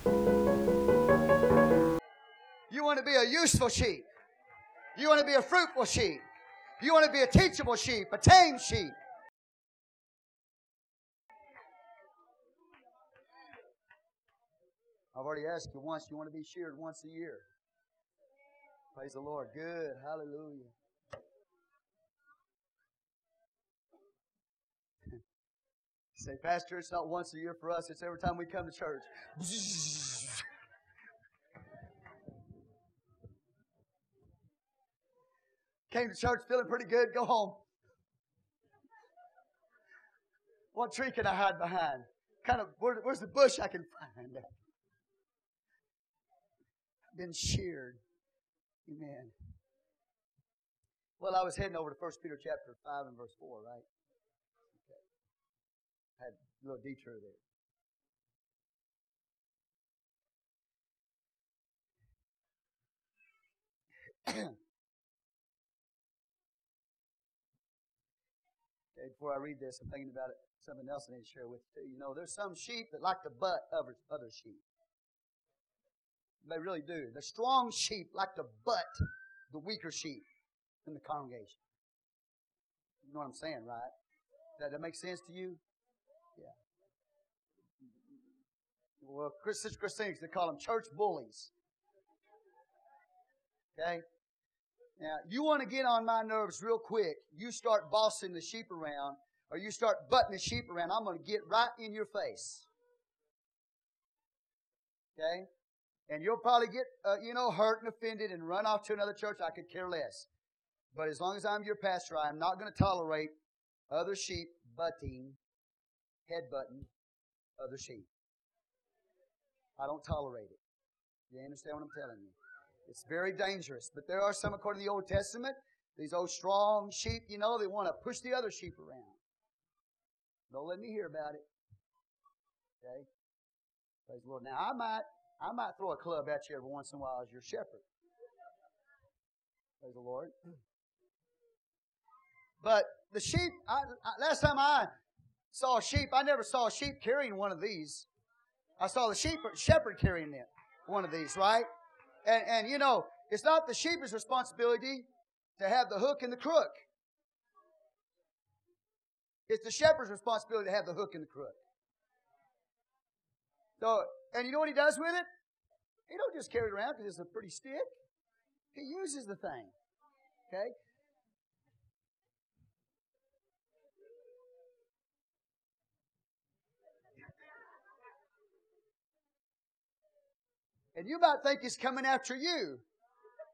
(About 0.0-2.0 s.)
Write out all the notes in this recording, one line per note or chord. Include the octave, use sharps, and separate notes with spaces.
C#2 B4
C#2 B4
C#2 C#5
C#2 B4
D#2 B4
D#2 C#5
D#2 C#5
B4
D#2
C#5
E3 B4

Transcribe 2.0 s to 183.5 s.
You want to be a useful sheep. You want to be a fruitful sheep. You want to be a teachable sheep, a tame sheep. I've already asked you once, you want to be sheared once a year. Praise the Lord. Good. Hallelujah. Say, Pastor, it's not once a year for us, it's every time we come to church. Came to church feeling pretty good, go home. What tree can I hide behind? Kind of, where, where's the bush I can find? I've Been sheared. Amen. Well, I was heading over to 1 Peter chapter 5 and verse 4, right? Had a little detour there. okay, before I read this, I'm thinking about it, something else I need to share with you. You know, there's some sheep that like to butt other, other sheep. They really do. The strong sheep like to butt the weaker sheep in the congregation. You know what I'm saying, right? That, that makes sense to you? Yeah. Well, Chris, Christians, they call them church bullies. Okay? Now, you want to get on my nerves real quick. You start bossing the sheep around, or you start butting the sheep around, I'm going to get right in your face. Okay? And you'll probably get, uh, you know, hurt and offended and run off to another church. I could care less. But as long as I'm your pastor, I'm not going to tolerate other sheep butting head butting other sheep. I don't tolerate it. You understand what I'm telling you? It's very dangerous. But there are some, according to the Old Testament, these old strong sheep, you know, they want to push the other sheep around. Don't let me hear about it. Okay? Praise the Lord. Now I might I might throw a club at you every once in a while as your shepherd. Praise the Lord. But the sheep, I, I, last time I saw a sheep. I never saw a sheep carrying one of these. I saw the shepherd carrying it, one of these, right? And and you know, it's not the sheep's responsibility to have the hook and the crook. It's the shepherd's responsibility to have the hook and the crook. So, and you know what he does with it? He don't just carry it around because it's a pretty stick. He uses the thing. Okay? And you might think he's coming after you.